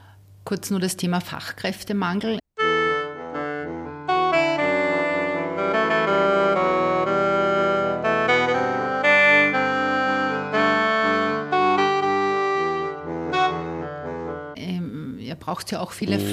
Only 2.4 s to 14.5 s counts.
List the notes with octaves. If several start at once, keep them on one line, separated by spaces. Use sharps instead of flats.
E2 A4
D3
E2
D3
E2
D3
E2 F#4
D3 E4
F#2 D4
E3
F#2
E3
F#2 G3
A3
E3
A3
F#2 G3
E3
E2 F#3
B2
E2 G3
B2
E2
B2
E2 A3
B2 B3
B3
G2 C4
D3
G2 D4
D3
G2 C4
D3
G2
D3
G2 A3
D3
G2
D3
G2 F#4
D3 G4
G2 G4
D3
E2
D3
E2
D3
F#4
E2
D3
E2
D3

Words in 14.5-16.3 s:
Ähm, ihr braucht ja auch viele mhm.